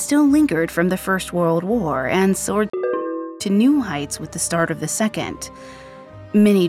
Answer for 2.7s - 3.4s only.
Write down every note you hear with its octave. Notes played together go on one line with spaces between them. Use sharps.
F#4
B4
E4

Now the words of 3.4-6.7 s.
to new heights with the start of the Second. Many